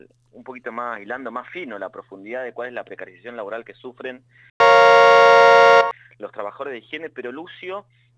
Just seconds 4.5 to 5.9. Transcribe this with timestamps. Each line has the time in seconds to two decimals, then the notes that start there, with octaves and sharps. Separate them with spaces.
4.60 A#4 C#5 F5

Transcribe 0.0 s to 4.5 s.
un poquito más, hilando más fino la profundidad de cuál es la precarización laboral que sufren